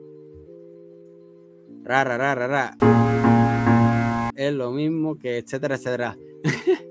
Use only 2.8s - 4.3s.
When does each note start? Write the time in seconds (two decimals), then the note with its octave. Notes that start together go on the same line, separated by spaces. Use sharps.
2.82 A#2 G#4
3.24 A#2
3.67 A#2